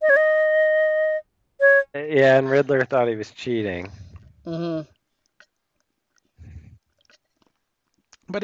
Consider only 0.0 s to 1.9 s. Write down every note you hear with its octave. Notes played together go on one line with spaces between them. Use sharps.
D#5
C#5
D#5
C#5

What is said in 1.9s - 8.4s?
yeah, and Riddler thought he was cheating. mm-hmm. But